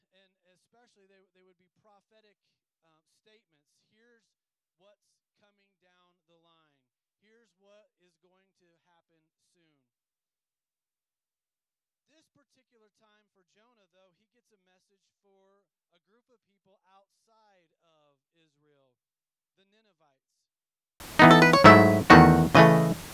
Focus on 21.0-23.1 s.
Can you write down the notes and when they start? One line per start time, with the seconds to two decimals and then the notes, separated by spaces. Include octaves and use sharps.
21.19 E3 B3 D#4
21.31 A4
21.42 B4
21.53 C#5
21.64 G#2 F#3 A3 E4 E5
22.10 E2 D#3 A3 D#4 F#4 F#5
22.55 C#3 E3 A3 D#5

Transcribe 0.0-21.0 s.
and especially, they, they would be prophetic um, statements. Here's what's coming down the line. Here's what is going to happen soon. This particular time for Jonah, though, he gets a message for a group of people outside of Israel the Ninevites.